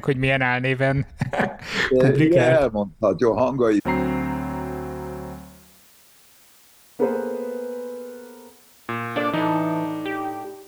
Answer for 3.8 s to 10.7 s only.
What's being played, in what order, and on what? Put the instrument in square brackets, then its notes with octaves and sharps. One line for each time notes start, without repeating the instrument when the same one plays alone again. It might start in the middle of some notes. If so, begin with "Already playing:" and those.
[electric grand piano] D2 F#3 C4 A#5 C7
[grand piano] A#3 B3 G#4 A4 B4 C5
[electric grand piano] A#2
[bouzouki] A#3 A4 D5 [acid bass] D4
[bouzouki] A2 D4 [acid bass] E3 [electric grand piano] D#4
[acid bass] G4